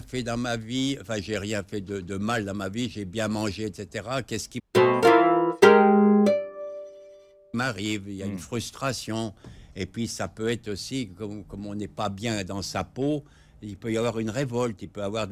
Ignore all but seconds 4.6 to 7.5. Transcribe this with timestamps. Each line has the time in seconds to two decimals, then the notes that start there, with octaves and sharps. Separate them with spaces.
4.75 B2 A3 C4
5.03 E3 F4 A#4
5.62 G#3 G4 A#4
6.26 D5